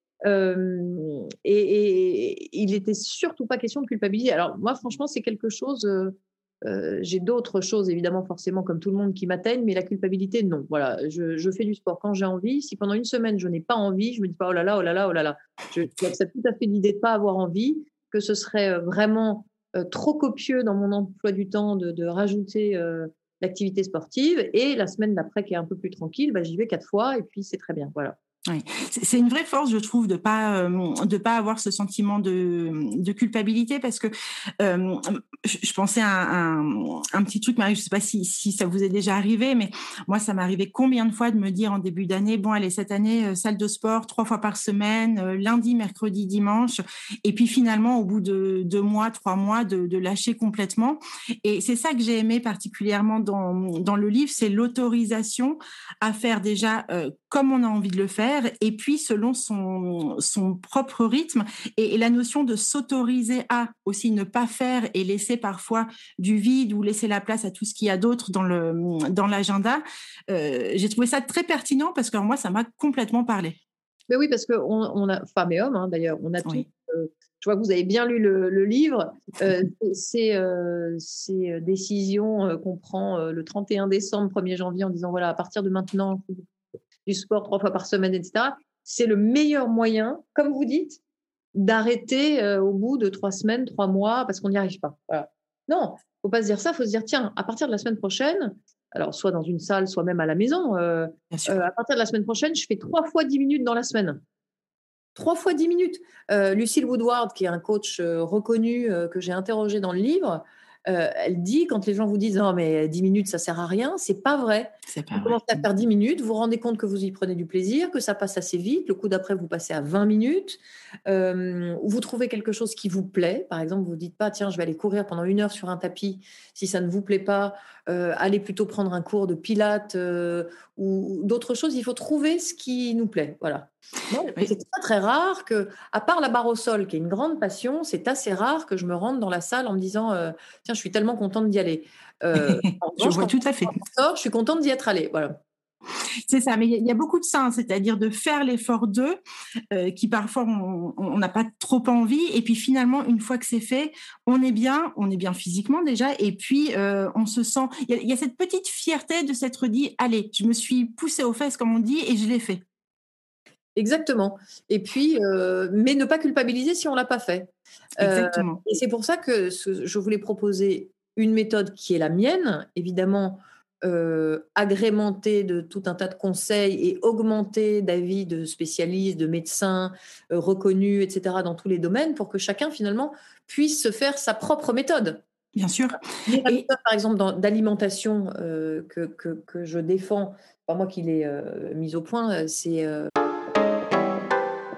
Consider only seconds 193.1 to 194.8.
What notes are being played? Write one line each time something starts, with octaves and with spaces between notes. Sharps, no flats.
D4 F4 G#4 A4
G#3 C#4 D#4 G#4 A4 D#5
E3 G3 B3 C#5 E5
G4 B4 C5 A5